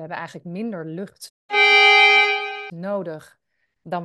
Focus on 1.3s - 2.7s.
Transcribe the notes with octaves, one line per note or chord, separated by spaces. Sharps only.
G#4 G5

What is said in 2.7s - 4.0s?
nodig dan